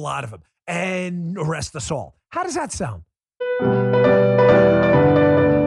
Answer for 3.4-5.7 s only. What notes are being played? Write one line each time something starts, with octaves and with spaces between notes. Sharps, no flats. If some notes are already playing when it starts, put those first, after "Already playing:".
Already playing: B4
B2 G3 B3
B4
B2 G3 B3 D5
B4
E2 E3 G3 B3 D5
D5
G2 D3 B3 B4
D5
D2 D3 B3 D5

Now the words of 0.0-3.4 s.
lot of them and arrest us all. How does that sound?